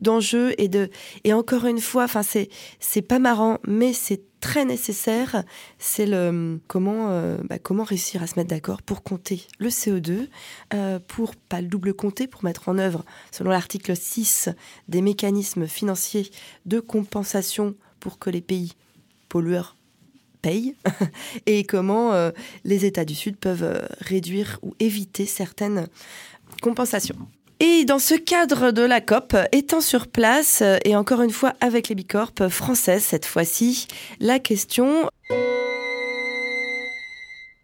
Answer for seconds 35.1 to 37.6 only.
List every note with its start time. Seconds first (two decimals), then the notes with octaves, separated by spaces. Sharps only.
35.30 B3 C#4 B4 B6 C7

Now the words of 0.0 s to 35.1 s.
d'enjeux et de et encore une fois enfin c'est c'est pas marrant mais c'est très nécessaire, c'est le comment euh, bah, comment réussir à se mettre d'accord pour compter le CO2, euh, pour pas le double compter, pour mettre en œuvre, selon l'article 6, des mécanismes financiers de compensation pour que les pays pollueurs payent, et comment euh, les États du Sud peuvent réduire ou éviter certaines compensations. Et dans ce cadre de la COP, étant sur place, euh, et encore une fois avec les Bicorp françaises cette fois-ci, la question,